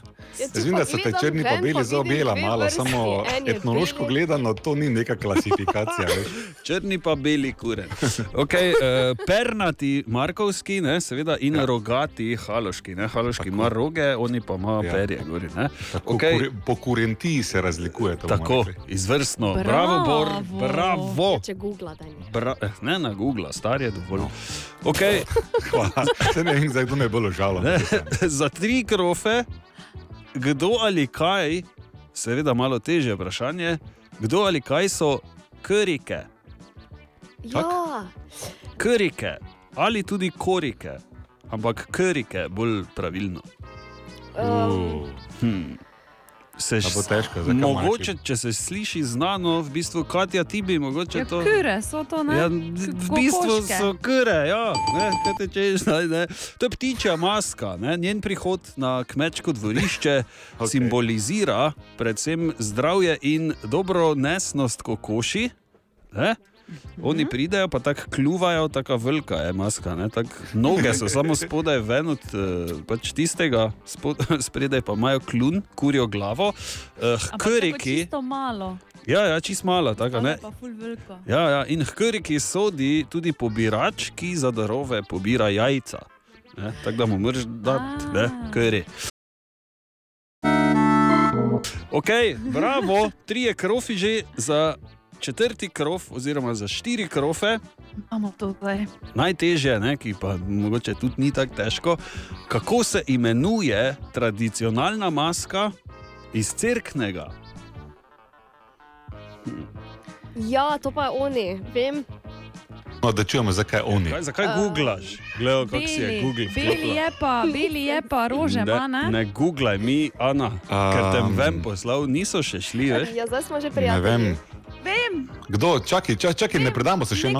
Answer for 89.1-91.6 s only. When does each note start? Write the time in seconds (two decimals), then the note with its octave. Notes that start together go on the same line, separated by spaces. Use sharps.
90.44 D2 D#4 E5 F#5
90.74 A3 A4 E5
91.09 E4 C6
91.33 B2 G#3 A#3